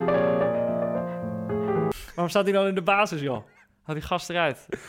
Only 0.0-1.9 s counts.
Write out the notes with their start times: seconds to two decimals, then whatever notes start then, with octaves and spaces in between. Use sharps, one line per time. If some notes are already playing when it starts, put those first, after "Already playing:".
Already playing: C3 F3 G#4
0.08 D5
0.14 A#2 C#5
0.41 A#2 D5
0.55 D#5
0.67 F3 E5
0.82 D5
0.95 F3 C5
1.22 A2
1.49 A2 G#4
1.68 G4
1.75 E3 G#4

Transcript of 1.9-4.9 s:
Waarom staat hij dan in de basis, joh? Haal die gast eruit.